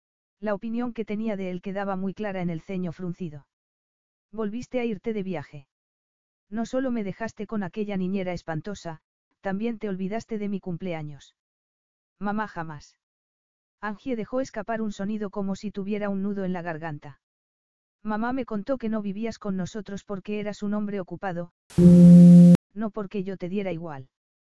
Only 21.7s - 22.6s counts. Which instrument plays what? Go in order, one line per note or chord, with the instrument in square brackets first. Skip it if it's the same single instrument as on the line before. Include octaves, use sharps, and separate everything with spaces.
[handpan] F3